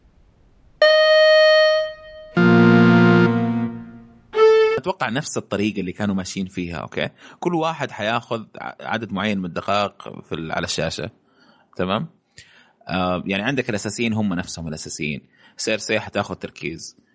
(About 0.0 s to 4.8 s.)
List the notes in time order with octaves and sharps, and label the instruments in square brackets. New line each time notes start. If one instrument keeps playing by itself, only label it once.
[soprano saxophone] D#5
[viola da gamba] A#2 A#3 B3 [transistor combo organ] F3
[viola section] A4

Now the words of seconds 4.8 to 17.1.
أتوقع نفس الطريقة اللي كانوا ماشيين فيها أوكي؟ كل واحد حياخذ عدد معين من الدقائق في على الشاشة تمام؟ آه يعني عندك الأساسيين هم نفسهم الأساسيين. سيرسي حتاخذ تركيز